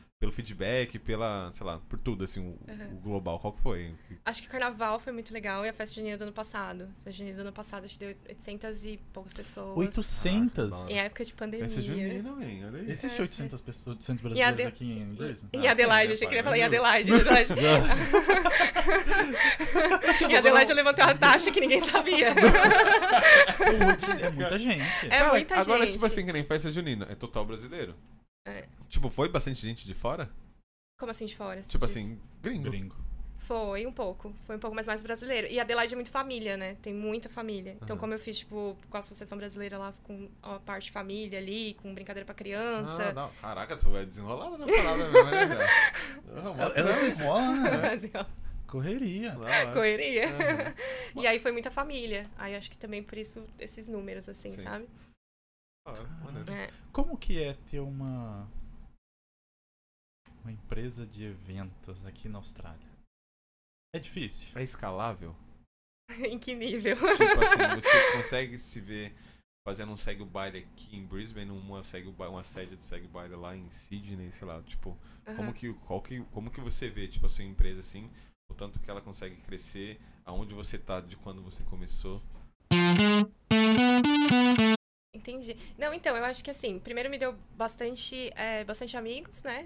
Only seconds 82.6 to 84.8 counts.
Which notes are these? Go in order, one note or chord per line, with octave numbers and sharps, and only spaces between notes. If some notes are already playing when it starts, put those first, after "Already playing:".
F3
G#3
A3
B3
D4
B3
A3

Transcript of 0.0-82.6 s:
pelo feedback, pela, sei lá, por tudo, assim, o, Uhum. o global, qual que foi? Acho que o carnaval foi muito legal e a festa junina do ano passado. A festa junina do ano passado acho que deu 800 e poucas pessoas. 800? Caraca, Em época de pandemia. Festa junina, olha aí. Existe É, 800, pessoas, 800 E a brasileiros de- aqui em Brisbane? Em Adelaide, é, achei que ele ia falar em Adelaide. Adelaide. em Adelaide eu levantei uma taxa que ninguém sabia. É muita gente. É Cara, muita agora, gente. tipo assim, que nem festa junina, é total brasileiro. É. Tipo, foi bastante gente de fora? Como assim de fora? Tipo diz? assim, gringo. Gringo. Foi um pouco. Foi um pouco mais, mais brasileiro. E Adelaide é muito família, né? Tem muita família. Então, Aham. como eu fiz, tipo, com a Associação Brasileira lá, com a parte família ali, com brincadeira pra criança. Ah, não. Caraca, tu é desenrolada na parada mesmo, né, cara? Ela, é boa, né? Correria. Lá, lá. correria. E aí foi muita família. Aí acho que também por isso esses números, assim, Sim. sabe? É. Como que é ter uma uma empresa de eventos aqui na Austrália? É difícil. É escalável? em que nível? Tipo assim, você consegue se ver fazendo um segue o baile aqui em Brisbane, uma segue o ba- uma sede do segue o baile lá em Sydney, sei lá, tipo, como que qual que como que você vê tipo a sua empresa assim, o tanto que ela consegue crescer, aonde você tá de quando você começou?